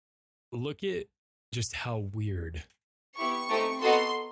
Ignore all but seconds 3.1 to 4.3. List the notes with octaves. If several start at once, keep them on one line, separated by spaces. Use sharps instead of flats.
B3 E4 G4 C#6
A3 C4 D#4 G4
B3 D#4 F#4 A4 C6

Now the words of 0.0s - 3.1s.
look at just how weird